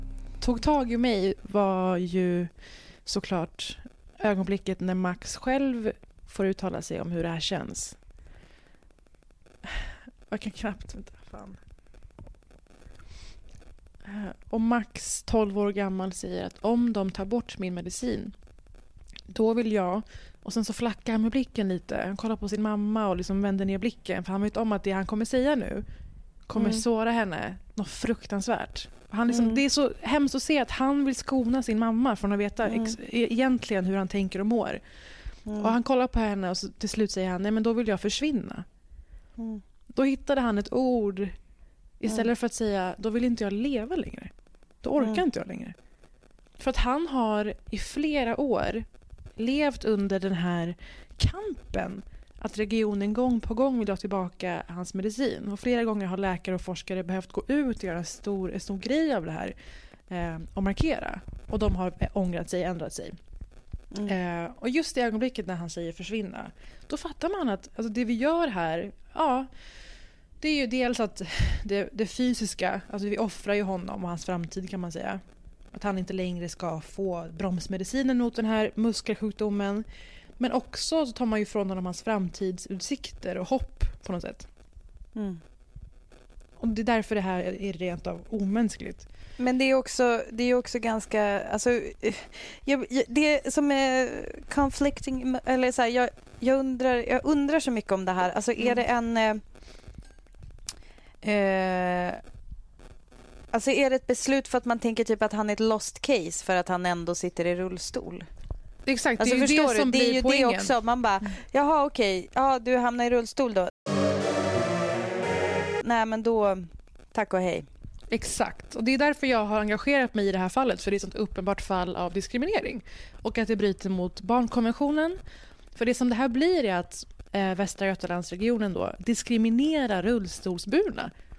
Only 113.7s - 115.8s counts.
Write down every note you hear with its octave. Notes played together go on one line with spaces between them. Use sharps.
G2 D3 G3 C#5 D#5
G2 D#3 F#3 D5 E5
A#2 F3
A#2
F#3
F#2 D#3 F#3 G#4 A#4